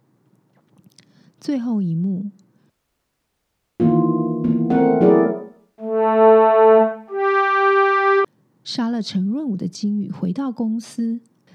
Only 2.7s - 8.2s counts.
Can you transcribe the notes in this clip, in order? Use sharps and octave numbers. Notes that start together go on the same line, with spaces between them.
D#3 E3 A#3 F4
E3 A#3 B3
A3 C4 A#4 F#5
F#3 A3 E4 G#4 A#4 D5
A3
G4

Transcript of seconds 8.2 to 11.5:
杀了陈润武的金宇回到公司，